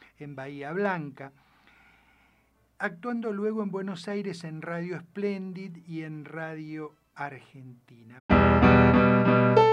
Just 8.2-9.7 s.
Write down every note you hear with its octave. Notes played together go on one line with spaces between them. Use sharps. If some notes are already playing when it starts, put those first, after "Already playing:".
E2 B2 G3
E2 B2 G3
B2 G3
B2 G3
A4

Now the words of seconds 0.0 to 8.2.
en Bahía Blanca, actuando luego en Buenos Aires en Radio Splendid y en Radio Argentina.